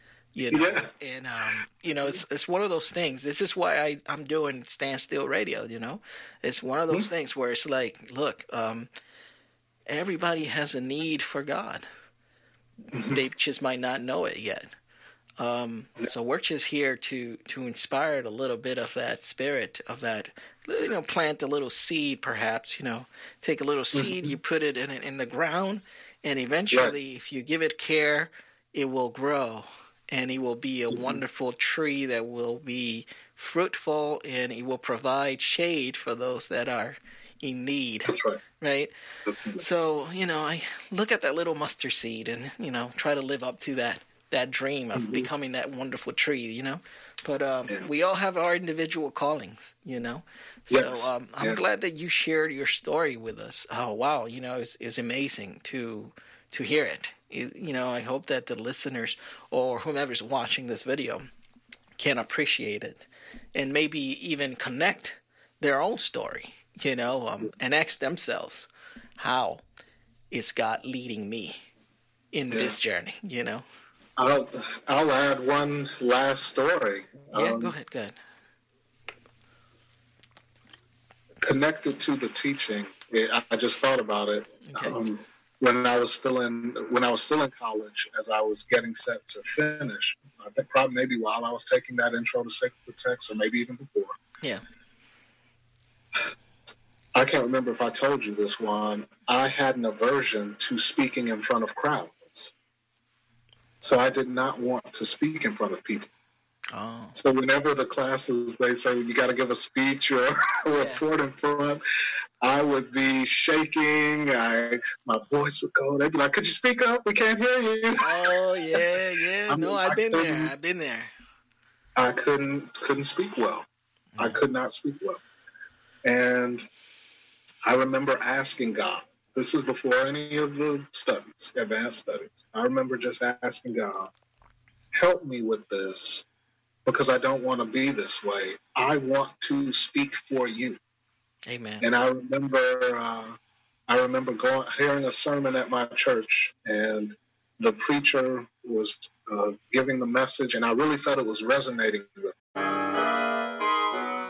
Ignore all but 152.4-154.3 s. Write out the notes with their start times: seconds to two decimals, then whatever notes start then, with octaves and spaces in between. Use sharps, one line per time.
152.56 G2 D#3 E4 G#4
152.95 A#3 G#4 B4 D5 E5
153.60 D#4 G#4 A#4 B5 C6
153.93 F#3 B3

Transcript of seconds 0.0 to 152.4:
You know, Yeah. and um, you know, it's it's one of those things. This is why I I'm doing standstill radio. You know, it's one of those things where it's like, look, um, everybody has a need for God. They just might not know it yet. Um, so we're just here to to inspire a little bit of that spirit of that, you know, plant a little seed, perhaps. You know, take a little seed, you put it in in the ground, and eventually, if you give it care, it will grow, and it will be a wonderful tree that will be fruitful, and it will provide shade for those that are in need. That's right. Right. So, you know, I look at that little mustard seed and, you know, try to live up to that that dream of becoming that wonderful tree, you know. But um, Yeah. we all have our individual callings, you know. So um, I'm Yeah. glad that you shared your story with us. Oh wow, you know, it's, it's amazing to to hear it. You know, I hope that the listeners or whomever's watching this video can appreciate it and maybe even connect their own story, you know, um, and ask themselves, how is God leading me in this journey, you know? I'll I'll add one last story. Yeah, Um, go ahead, go ahead. connected to the teaching. I- I just thought about it Okay. um, when I was still in when I was still in college, as I was getting set to finish. I think probably maybe while I was taking that intro to sacred text, or maybe even before. Yeah. I can't remember if I told you this one. I had an aversion to speaking in front of crowds, so I did not want to speak in front of people. Oh, So whenever the classes they say you got to give a speech or a report in front, I would be shaking. I my voice would go. They'd be like, "Could you speak up? We can't hear you." oh yeah, yeah. I No, I've I been there. I've been there. I couldn't couldn't speak well. I mm. could not speak well, and I remember asking God. This is before any of the studies, advanced studies. I remember just asking God, "Help me with this." Because I don't want to be this way. I want to speak for you. Amen. And I remember, uh, I remember going hearing a sermon at my church, and the preacher was uh, giving the message, and I really felt it was resonating with